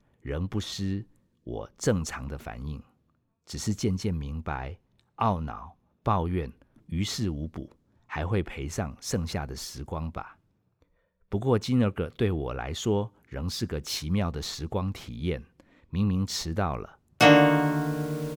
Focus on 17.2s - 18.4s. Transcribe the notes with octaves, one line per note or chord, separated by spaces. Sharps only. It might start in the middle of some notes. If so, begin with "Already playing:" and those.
D3 D#3 A#3 F#4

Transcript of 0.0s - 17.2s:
仍不失我正常的反应。只是渐渐明白，懊恼、抱怨于事无补，还会赔上剩下的时光吧。不过今儿个对我来说，仍是个奇妙的时光体验。明明迟到了，